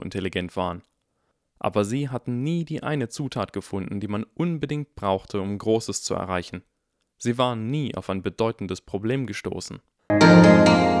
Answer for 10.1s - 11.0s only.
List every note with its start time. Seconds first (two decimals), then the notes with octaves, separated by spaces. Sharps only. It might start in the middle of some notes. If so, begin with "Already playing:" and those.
Already playing: G#2 G#3 G#4
10.21 F2 A#4
10.44 G#3
10.66 A#3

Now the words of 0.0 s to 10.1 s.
intelligent waren aber sie hatten nie die eine Zutat gefunden, die man unbedingt brauchte, um Großes zu erreichen. Sie waren nie auf ein bedeutendes Problem gestoßen.